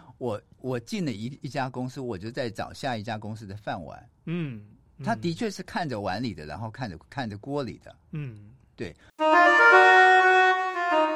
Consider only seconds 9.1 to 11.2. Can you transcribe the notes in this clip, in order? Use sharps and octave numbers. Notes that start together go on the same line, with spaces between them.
D#4
F4
D5
A#4
F#4
F#4
F4
D#4